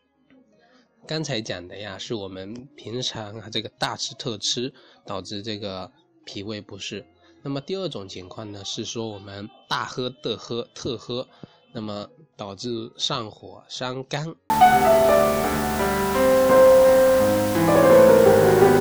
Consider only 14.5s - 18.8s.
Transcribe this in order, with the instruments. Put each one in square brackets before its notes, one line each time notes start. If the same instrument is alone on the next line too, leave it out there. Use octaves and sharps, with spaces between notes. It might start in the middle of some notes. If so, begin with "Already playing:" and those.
Already playing: [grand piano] D2 [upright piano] A5
[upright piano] F#5
[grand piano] C3
[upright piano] E5
[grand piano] D2 [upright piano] D5
[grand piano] D2
G3
C4
[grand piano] B1 [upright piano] C5
[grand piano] C4
G#2
E3
[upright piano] D5
C#5
C5
[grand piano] A3 [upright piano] B4
[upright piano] A#4
[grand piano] G#1 [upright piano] G4
[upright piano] F#4
[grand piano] B3 [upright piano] G4